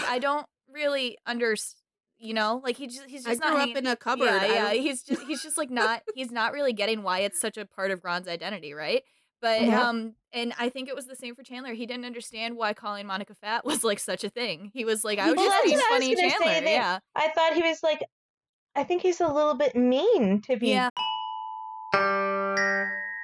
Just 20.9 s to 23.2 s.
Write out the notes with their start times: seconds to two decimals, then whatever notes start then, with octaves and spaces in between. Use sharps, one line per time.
20.97 A5 B5
21.94 G3
22.57 G#6 A#6 B6